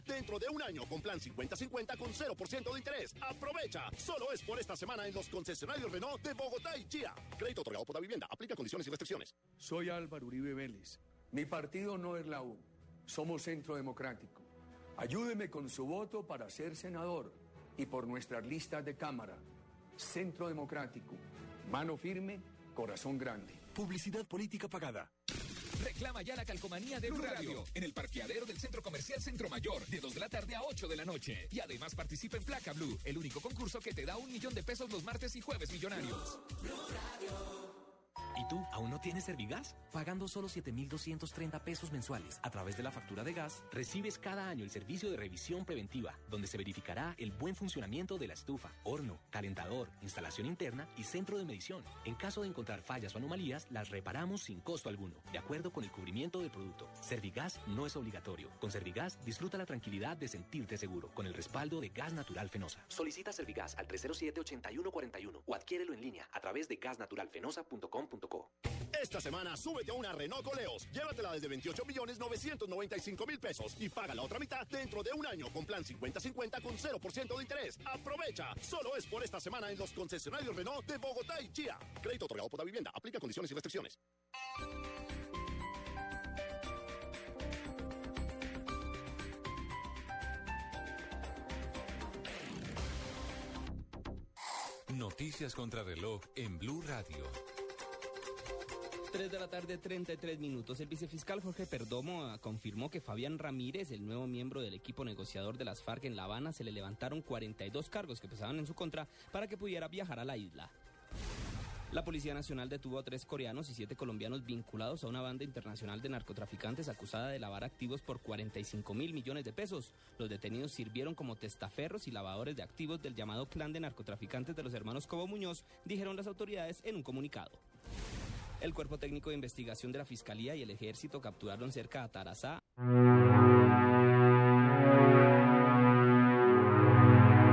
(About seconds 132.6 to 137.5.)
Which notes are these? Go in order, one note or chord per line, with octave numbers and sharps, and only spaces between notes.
B2
G#2
B2
B2
C#3
B2
B2
G#2
B2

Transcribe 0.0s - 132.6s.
dentro de un año con plan 50-50 con 0% de interés. Aprovecha. Solo es por esta semana en los concesionarios Renault de Bogotá y Chía. Crédito otorgado por la vivienda. Aplica condiciones y restricciones. Soy Álvaro Uribe Vélez. Mi partido no es la U. Somos Centro Democrático. Ayúdeme con su voto para ser senador y por nuestras listas de Cámara. Centro Democrático. Mano firme, corazón grande. Publicidad política pagada. Reclama ya la calcomanía de Blue Radio en el parqueadero del Centro Comercial Centro Mayor de 2 de la tarde a 8 de la noche. Y además participa en Placa Blue, el único concurso que te da un millón de pesos los martes y jueves millonarios. ¿Y tú aún no tienes Servigas? Pagando solo 7,230 pesos mensuales a través de la factura de gas, recibes cada año el servicio de revisión preventiva, donde se verificará el buen funcionamiento de la estufa, horno, calentador, instalación interna y centro de medición. En caso de encontrar fallas o anomalías, las reparamos sin costo alguno, de acuerdo con el cubrimiento del producto. Servigas no es obligatorio. Con Servigas disfruta la tranquilidad de sentirte seguro, con el respaldo de Gas Natural Fenosa. Solicita Servigas al 307-8141 o adquiérelo en línea a través de Esta semana súbete a una Renault Coleos. Llévatela desde 28 millones 995 mil pesos y paga la otra mitad dentro de un año con plan 50-50 con 0% de interés. Aprovecha. Solo es por esta semana en los concesionarios Renault de Bogotá y Chía. Crédito otorgado por la vivienda. Aplica condiciones y restricciones. Noticias contra reloj en Blue Radio. 3 de la tarde, 33 minutos. El vicefiscal Jorge Perdomo ah, confirmó que Fabián Ramírez, el nuevo miembro del equipo negociador de las FARC en La Habana, se le levantaron 42 cargos que pesaban en su contra para que pudiera viajar a la isla. La Policía Nacional detuvo a tres coreanos y siete colombianos vinculados a una banda internacional de narcotraficantes acusada de lavar activos por 45 mil millones de pesos. Los detenidos sirvieron como testaferros y lavadores de activos del llamado clan de narcotraficantes de los hermanos Cobo Muñoz, dijeron las autoridades en un comunicado. El Cuerpo Técnico de Investigación de la Fiscalía y el Ejército capturaron cerca de Tarazá